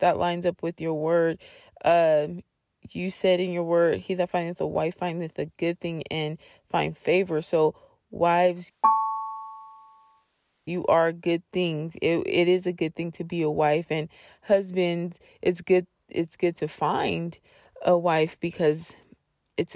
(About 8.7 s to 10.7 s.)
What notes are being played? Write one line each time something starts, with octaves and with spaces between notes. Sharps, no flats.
A5 C#6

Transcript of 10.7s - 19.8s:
you are good things. It it is a good thing to be a wife and husbands, it's good it's good to find a wife because it's